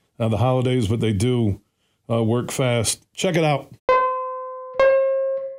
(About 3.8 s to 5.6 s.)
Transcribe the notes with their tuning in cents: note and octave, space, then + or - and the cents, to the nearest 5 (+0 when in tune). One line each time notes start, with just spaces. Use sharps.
C5 -30
C5 +45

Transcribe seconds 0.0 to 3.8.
uh, the holidays, but they do uh, work fast. Check it out.